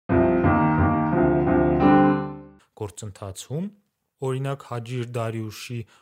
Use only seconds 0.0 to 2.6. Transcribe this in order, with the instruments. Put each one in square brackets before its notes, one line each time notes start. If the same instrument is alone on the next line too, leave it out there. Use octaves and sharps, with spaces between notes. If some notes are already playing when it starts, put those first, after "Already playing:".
[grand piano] C2 C3 F3
D#2 D#3 A#3
D#2 D#3 A#3
D2 C3 F3
D2 C3 F3
D3 G3 C4